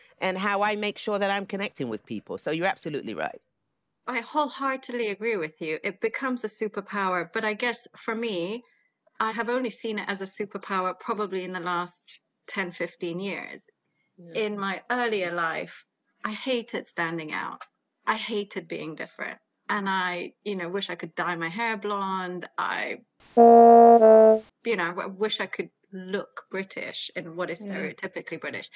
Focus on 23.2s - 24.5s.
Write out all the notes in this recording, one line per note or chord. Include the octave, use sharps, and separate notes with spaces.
A#3
A3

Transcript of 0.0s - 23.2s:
and how I make sure that I'm connecting with people. So you're absolutely right. I wholeheartedly agree with you. It becomes a superpower. But I guess for me, I have only seen it as a superpower probably in the last 10, 15 years. In my earlier life, I hated standing out. I hated being different. And I, you know, wish I could dye my hair blonde. I,